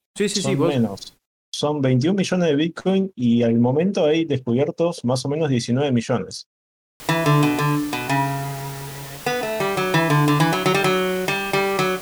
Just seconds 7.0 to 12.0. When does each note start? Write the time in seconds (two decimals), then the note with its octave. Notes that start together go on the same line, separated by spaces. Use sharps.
7.09 E3
7.26 D3
7.43 B2
7.58 D3
7.93 B2
8.09 C#3
9.26 B3
9.43 A3
9.60 G3
9.77 F#3
9.94 E3
10.10 D3
10.28 D3
10.40 E3
10.53 F#3
10.66 F#3
10.74 G3
10.84 F#3
11.28 G3
11.53 G3
11.79 F#3